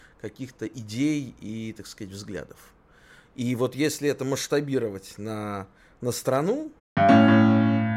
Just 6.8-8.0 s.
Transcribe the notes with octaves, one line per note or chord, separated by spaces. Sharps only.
G2
A2 C#4
A2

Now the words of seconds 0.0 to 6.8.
каких-то идей и, так сказать, взглядов. И вот если это масштабировать на, на страну,